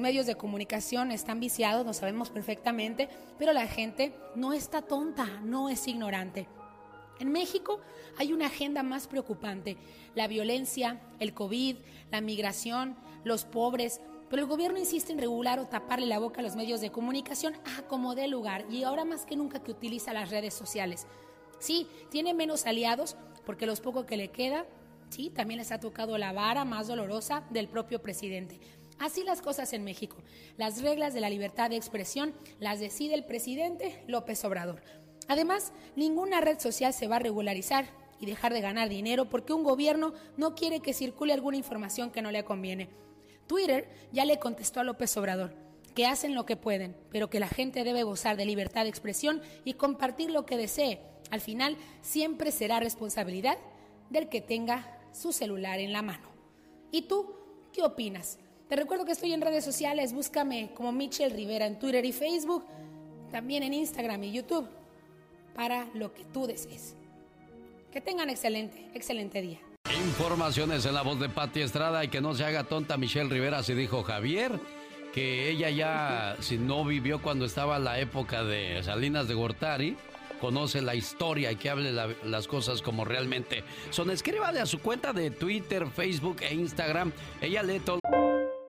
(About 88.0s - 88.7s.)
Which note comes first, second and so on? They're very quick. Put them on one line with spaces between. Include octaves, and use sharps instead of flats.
F5 D4 C5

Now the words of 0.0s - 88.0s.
medios de comunicación están viciados, lo sabemos perfectamente, pero la gente no está tonta, no es ignorante. En México hay una agenda más preocupante, la violencia, el COVID, la migración, los pobres, pero el gobierno insiste en regular o taparle la boca a los medios de comunicación a como dé lugar y ahora más que nunca que utiliza las redes sociales. Sí, tiene menos aliados porque los pocos que le queda, sí, también les ha tocado la vara más dolorosa del propio presidente. Así las cosas en México. Las reglas de la libertad de expresión las decide el presidente López Obrador. Además, ninguna red social se va a regularizar y dejar de ganar dinero porque un gobierno no quiere que circule alguna información que no le conviene. Twitter ya le contestó a López Obrador que hacen lo que pueden, pero que la gente debe gozar de libertad de expresión y compartir lo que desee al final siempre será responsabilidad del que tenga su celular en la mano. ¿Y tú qué opinas? Te recuerdo que estoy en redes sociales, búscame como Michelle Rivera en Twitter y Facebook, también en Instagram y YouTube, para lo que tú desees. Que tengan excelente, excelente día. Informaciones en la voz de Patti Estrada y que no se haga tonta Michelle Rivera, así dijo Javier, que ella ya, si no vivió cuando estaba la época de Salinas de Gortari, conoce la historia y que hable las cosas como realmente son. Escríbale a su cuenta de Twitter, Facebook e Instagram. Ella lee todos